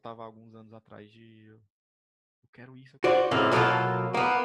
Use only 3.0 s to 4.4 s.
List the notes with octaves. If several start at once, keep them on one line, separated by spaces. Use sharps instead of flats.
F#4 C5 D5
C#2 A2 C3 A#3
B2 F#3 A#3 C4 F4 A4
A#3 B3